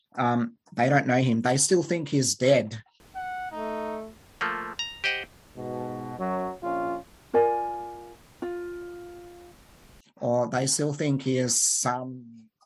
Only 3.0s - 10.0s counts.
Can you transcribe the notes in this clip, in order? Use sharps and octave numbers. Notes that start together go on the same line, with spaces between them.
F#5
A3 D#4
F3 A3 A#3
A#5
G4 C5 D#5 F#5 G5
G#2 B2
F#2 F#3
A#1 C#4 F4
F4 A#4 D5 G#5
F4